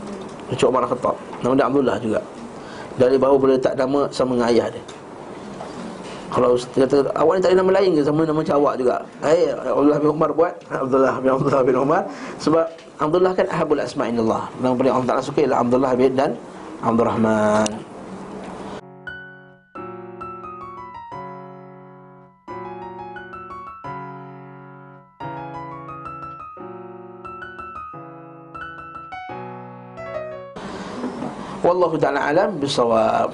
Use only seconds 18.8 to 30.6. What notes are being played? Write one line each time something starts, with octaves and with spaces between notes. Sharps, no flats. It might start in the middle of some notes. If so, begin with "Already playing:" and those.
Already playing: C#3 F#3
F#6
A#2 F#3 E6
E6
D#6
C#6
B5
A#5
C#3 F#3 B5
A#2 F#3 B5
G#5
A#5
G#5
F#6
E6
C#6
E6
C#3 F#3 B5
C#3 E3 A#5
G#5
B5
C#6
D#6
E6
E6
D#6
A#2 F#3
E6
F#6
E6
D#6
C#3 E3
E6
F#6
E6
E6
F#5
B2 F#3 G#5
E5
C#5
D#5
C#5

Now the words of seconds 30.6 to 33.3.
Wallahu taala alam bisawab.